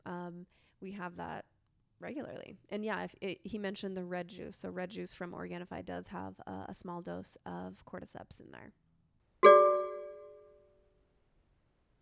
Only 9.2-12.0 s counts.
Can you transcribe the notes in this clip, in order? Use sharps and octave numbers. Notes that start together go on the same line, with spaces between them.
F#4 G#4 D5